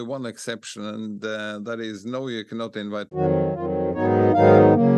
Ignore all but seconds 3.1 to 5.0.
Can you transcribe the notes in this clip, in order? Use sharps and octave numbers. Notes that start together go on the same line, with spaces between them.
F2 D#3 F#3 F#4
F2 D#3 F#3 F4
G#2 D#3 F#3 B3 D#4 C#5
G#2 D#3 F#3 B3 D#4 F5
C#3 F#3 A#3